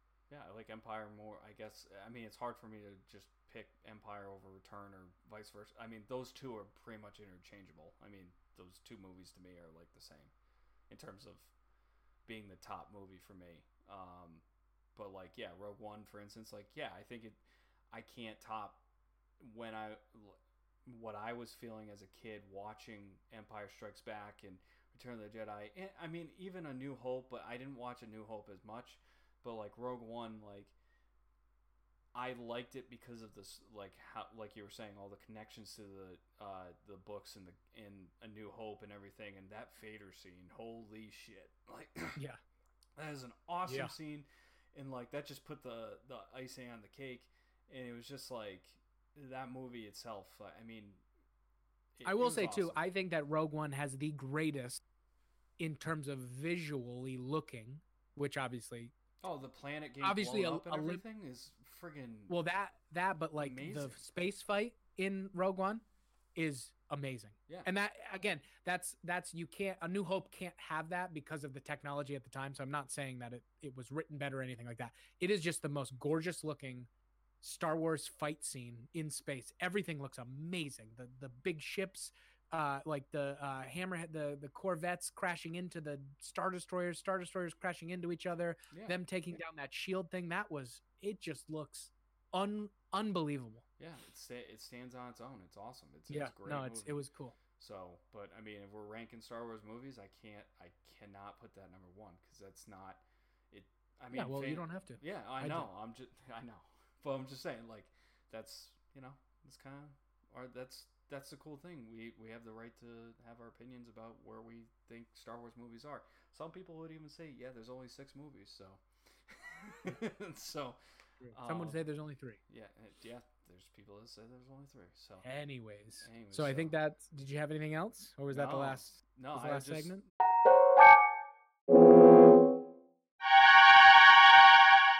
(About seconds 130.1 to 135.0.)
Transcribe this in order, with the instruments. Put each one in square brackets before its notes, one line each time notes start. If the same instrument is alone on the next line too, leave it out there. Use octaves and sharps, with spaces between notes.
[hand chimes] F#5 A#5
A#4 C5 C#5 F#5
F#5 G#5 A5 D6 G6 C#7
[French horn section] E3 F3 B3 C4 G#4 C#5
[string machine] G5 A#5 C#6 F#6 G#6